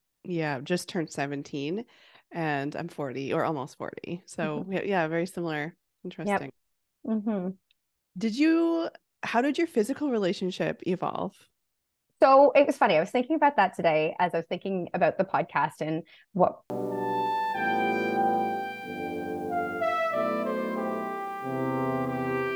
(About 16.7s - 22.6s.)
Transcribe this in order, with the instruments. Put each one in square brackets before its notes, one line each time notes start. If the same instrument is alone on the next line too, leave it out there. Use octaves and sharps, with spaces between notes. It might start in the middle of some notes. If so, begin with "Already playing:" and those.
Already playing: [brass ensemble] B1 B2 G3 D4
A5
A1 A2 G3 B3 F4 G5
G5
G1 F2 D3
F5
E5
B1 B2 A3 E4 D5
C5
G4
E2 C3 E3
G4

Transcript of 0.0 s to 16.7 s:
yeah just turned 17 and i'm 40 or almost 40 so Mhm. yeah very similar interesting hmm did you how did your physical relationship evolve So it was funny. I was thinking about that today as I was thinking about the podcast and what